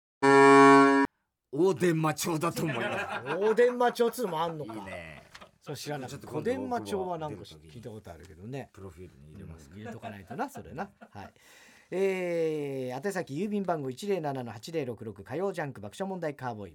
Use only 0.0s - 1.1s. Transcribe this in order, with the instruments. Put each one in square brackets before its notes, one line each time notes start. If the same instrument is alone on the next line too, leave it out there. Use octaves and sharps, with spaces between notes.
[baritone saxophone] C#3